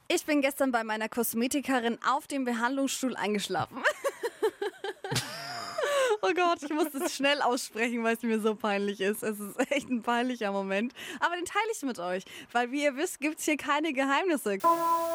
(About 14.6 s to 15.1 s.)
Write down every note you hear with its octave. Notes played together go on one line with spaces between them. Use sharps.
E4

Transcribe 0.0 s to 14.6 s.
Ich bin gestern bei meiner Kosmetikerin auf dem Behandlungsstuhl eingeschlafen. Oh Gott, ich muss das schnell aussprechen, weil es mir so peinlich ist. Es ist echt ein peinlicher Moment. Aber den teile ich mit euch. Weil wie ihr wisst, gibt's hier keine Geheimnisse.